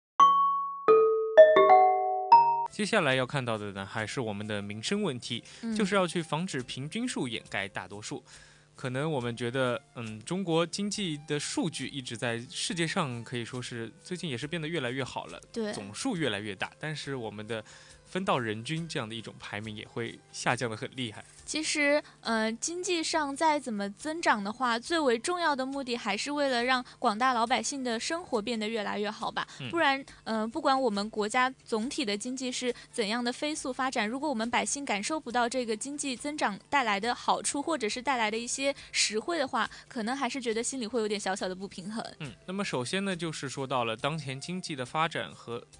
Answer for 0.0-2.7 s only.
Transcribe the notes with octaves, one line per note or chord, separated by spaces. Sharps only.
C#6
A4
D#5
G4
F#5
A#5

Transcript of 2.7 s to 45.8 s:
接下来要看到的呢，还是我们的民生问题，就是要去防止平均数掩盖大多数。可能我们觉得，嗯，中国经济的数据一直在世界上可以说是最近也是变得越来越好了，对，总数越来越大，但是我们的。分到人均这样的一种排名也会下降的很厉害。其实，呃，经济上再怎么增长的话，最为重要的目的还是为了让广大老百姓的生活变得越来越好吧。不然，呃，不管我们国家总体的经济是怎样的飞速发展，如果我们百姓感受不到这个经济增长带来的好处，或者是带来的一些实惠的话，可能还是觉得心里会有点小小的不平衡。嗯，那么首先呢，就是说到了当前经济的发展和。